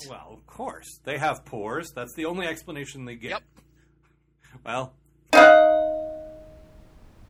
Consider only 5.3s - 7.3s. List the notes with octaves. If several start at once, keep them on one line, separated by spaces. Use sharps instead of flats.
D#4 F5 F#5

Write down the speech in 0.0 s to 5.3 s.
Well, of course. They have pores. That's the only explanation they get. Yep. Well,